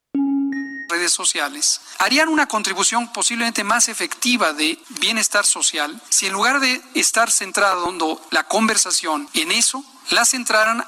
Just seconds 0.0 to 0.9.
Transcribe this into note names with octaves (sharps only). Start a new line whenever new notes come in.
C#4
A#6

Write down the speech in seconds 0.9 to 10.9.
redes sociales, harían una contribución posiblemente más efectiva de bienestar social si en lugar de estar centrado la conversación en eso, la centraran